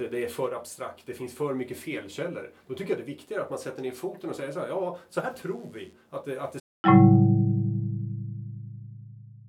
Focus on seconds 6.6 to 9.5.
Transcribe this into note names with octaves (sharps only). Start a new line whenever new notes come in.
A2 C#3 F#3 G3 E4